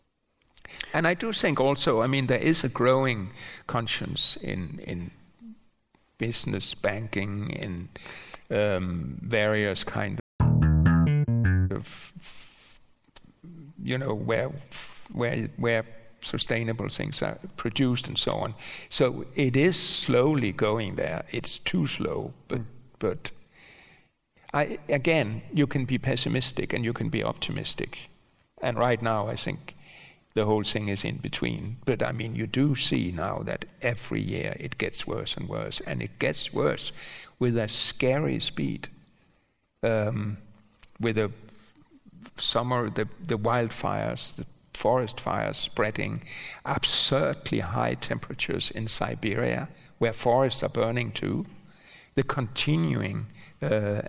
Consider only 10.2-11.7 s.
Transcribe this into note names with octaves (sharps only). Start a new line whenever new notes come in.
D#1
D#2
E2
D3
A#2
F#2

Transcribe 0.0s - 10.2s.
And I do think also, I mean, there is a growing conscience in, in business, banking, in um, various kind